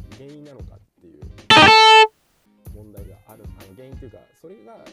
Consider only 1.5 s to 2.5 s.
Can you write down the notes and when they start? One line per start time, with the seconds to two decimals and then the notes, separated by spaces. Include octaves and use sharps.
1.51 A4
1.57 D#4
1.62 G4
1.68 A4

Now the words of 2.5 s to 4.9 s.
問題があるあの原因というかそれが、